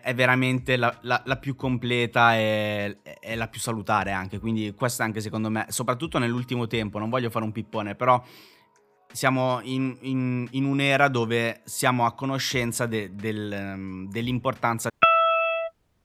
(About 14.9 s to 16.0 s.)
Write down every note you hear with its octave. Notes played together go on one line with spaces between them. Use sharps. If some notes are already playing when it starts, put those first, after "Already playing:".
E5